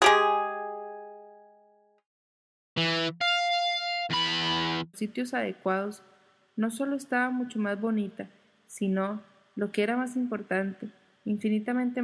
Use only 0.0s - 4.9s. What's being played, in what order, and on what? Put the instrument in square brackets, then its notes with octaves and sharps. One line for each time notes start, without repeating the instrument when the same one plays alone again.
[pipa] G#3 G4 G#4
[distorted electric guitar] E3
F5
E2 B5